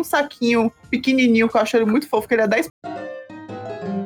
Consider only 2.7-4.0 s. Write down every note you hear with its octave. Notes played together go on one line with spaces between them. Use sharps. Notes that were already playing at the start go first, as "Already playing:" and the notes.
D#4 F#4 E5 F5
C5 D5
D#4
A2 G#3 E4 B4
G#4 E5
F3 G3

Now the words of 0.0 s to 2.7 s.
saquinho pequenininho que eu acho ele muito fofo, que ele é 10